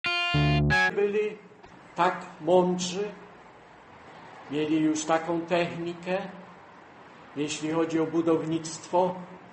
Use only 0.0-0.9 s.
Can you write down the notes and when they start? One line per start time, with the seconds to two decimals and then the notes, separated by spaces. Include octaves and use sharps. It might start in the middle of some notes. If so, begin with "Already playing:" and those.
0.06 F4
0.34 D2
0.71 F#3 G#5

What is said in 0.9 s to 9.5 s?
byli tak mądrzy, mieli już taką technikę, jeśli chodzi o budownictwo,